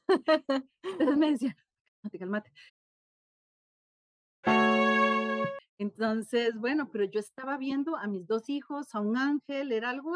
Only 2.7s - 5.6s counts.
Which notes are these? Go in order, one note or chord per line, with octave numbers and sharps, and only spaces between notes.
A3 F#4 A4 C#5